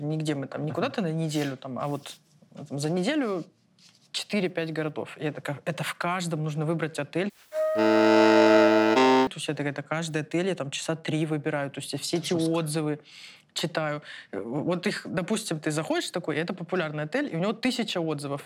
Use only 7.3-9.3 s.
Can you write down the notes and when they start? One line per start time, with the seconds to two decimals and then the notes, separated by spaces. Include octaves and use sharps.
7.53 D#5
7.77 A2
8.96 C3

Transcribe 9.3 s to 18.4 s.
То есть это, это каждый отель я там часа три выбираю. То есть все эти отзывы читаю. Э, Вот их, допустим, ты заходишь такой, это популярный отель, и у него тысяча отзывов.